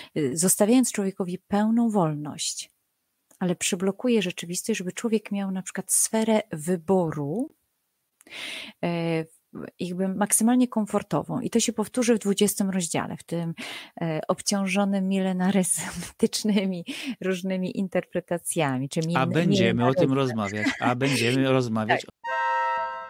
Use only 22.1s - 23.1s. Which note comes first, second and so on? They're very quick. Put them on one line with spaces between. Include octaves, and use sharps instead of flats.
A#5 C5 E5